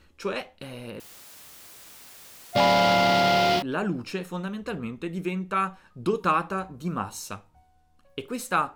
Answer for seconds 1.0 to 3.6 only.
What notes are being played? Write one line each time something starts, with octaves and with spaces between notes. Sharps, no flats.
F#3 C4 D5 F5 G#5 B5